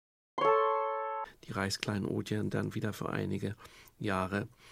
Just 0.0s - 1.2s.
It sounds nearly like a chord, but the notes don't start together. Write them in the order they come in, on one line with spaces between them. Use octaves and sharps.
C6 C#5 A4 A5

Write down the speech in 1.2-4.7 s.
die Reichskleinodien dann wieder für einige Jahre